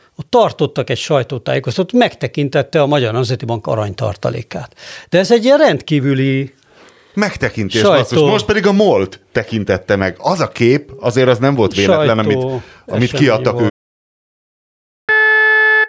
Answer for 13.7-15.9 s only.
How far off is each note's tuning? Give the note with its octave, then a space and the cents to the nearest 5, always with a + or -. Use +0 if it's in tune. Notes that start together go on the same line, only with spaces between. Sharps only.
A4 -30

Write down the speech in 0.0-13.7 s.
ott tartottak egy sajtótájékoztatót, megtekintette a Magyar Nemzeti Bank aranytartalékát. De ez egy ilyen rendkívüli Megtekintés, Sajtó. basszus. Most pedig a MOLT tekintette meg. Az a kép, azért az nem volt véletlen, Sajtó amit, amit kiadtak volt.